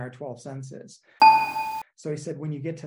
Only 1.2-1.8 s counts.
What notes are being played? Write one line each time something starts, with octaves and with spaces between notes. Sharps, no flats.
A5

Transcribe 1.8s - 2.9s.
So he said, when you get to